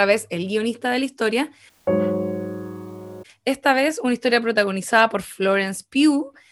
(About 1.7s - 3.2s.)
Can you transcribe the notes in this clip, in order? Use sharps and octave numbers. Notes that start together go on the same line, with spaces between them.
G#2 F#3 C#5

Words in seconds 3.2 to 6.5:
Esta vez una historia protagonizada por Florence Pugh,